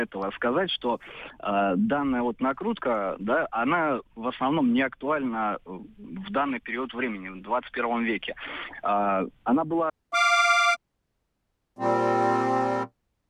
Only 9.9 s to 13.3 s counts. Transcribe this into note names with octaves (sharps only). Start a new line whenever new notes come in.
F5 D6
A#2 G3 C4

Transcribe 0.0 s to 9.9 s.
этого сказать, что а, данная вот накрутка, да, она в основном не актуальна в данный период времени, в 21 веке. А, она была